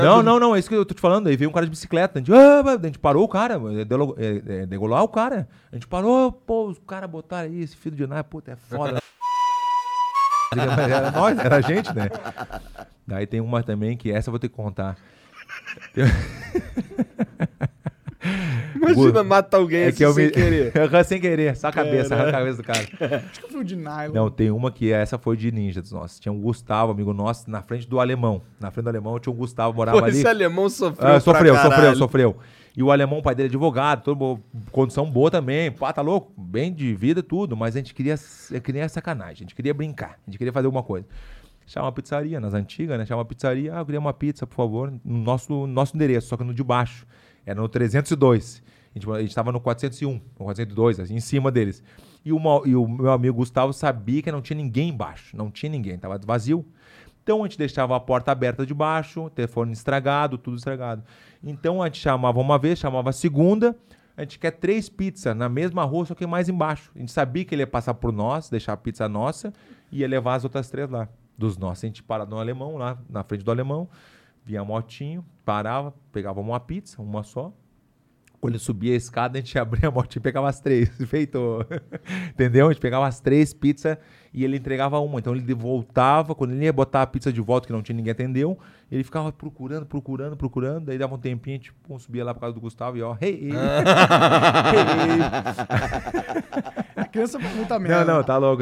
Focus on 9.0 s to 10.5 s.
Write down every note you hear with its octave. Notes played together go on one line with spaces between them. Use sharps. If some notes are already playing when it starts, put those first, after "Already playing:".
B5
C#6
D6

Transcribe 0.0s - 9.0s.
Não, não, não, é isso que eu tô te falando. Aí veio um cara de bicicleta. A gente, ah, a gente parou o cara, é, é, é, degolou o cara. A gente parou, pô, os caras botaram aí esse filho de nylon, puta, é foda.